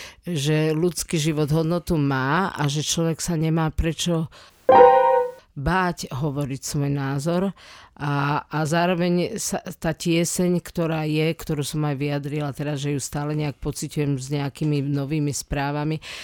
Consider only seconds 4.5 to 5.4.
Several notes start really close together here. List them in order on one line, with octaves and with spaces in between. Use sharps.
C5 G5 A#5 B4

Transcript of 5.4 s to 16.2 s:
báť hovoriť svoj názor a, a zároveň sa, tá tieseň, ktorá je, ktorú som aj vyjadrila teraz, že ju stále nejak pociťujem s nejakými novými správami,